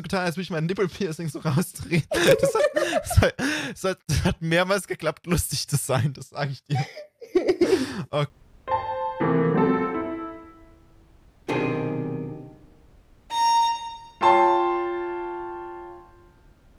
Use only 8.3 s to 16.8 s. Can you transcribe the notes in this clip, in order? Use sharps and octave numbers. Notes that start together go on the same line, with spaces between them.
C5 A5
C3 E3 F3 A3 A#3
F#3 C4 F4 A4
E4
B1 C3 D#3 D4 G#4 C6
A#5
F4 C#5 G5 A5 C6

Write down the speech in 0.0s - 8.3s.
getan, als würde ich mein Nippelpiercing so rausdrehen. Das hat, das, hat, das, hat, das hat mehrmals geklappt, lustig zu sein, das sage ich dir. Oh